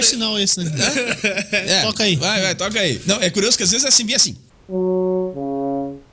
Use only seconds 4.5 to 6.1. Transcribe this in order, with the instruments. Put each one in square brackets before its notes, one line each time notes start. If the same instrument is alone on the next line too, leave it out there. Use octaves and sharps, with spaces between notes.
[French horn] F#3
C#3